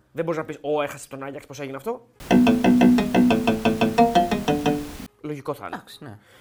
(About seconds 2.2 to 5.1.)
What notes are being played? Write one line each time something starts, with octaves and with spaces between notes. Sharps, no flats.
B1
A2
B1
B1
G#3
B1
A2
A2
A2
A2
A#3
F3
G#3
D3
D3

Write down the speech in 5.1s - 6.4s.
Λογικό θα είναι. Εντάξει, ναι.